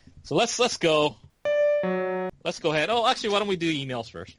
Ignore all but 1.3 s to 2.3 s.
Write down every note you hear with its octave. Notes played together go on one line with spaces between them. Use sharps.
D5
F#3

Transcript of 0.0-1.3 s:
so let's let's go.